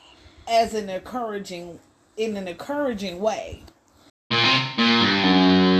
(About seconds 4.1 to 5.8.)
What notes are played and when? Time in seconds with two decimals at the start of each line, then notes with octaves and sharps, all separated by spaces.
4.33 A#2
4.45 C3
4.79 A#2
5.01 G2
5.24 F#2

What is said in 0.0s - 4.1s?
as an encouraging in an encouraging way.